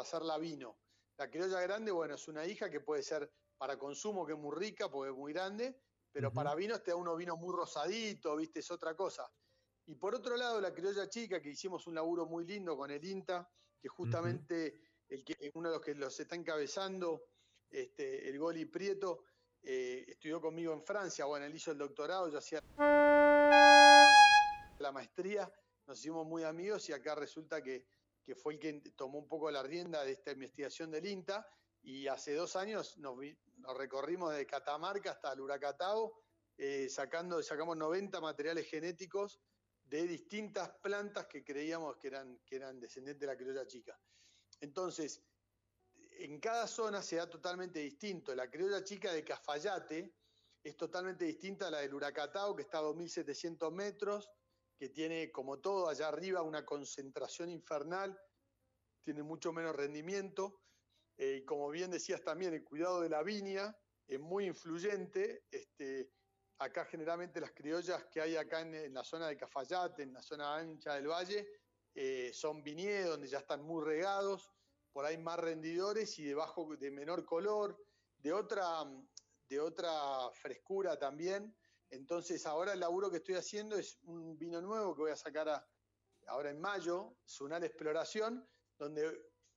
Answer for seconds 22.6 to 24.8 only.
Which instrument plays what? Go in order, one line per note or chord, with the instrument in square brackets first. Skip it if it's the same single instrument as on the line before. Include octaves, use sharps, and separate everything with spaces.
[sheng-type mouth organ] D4
[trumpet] G#5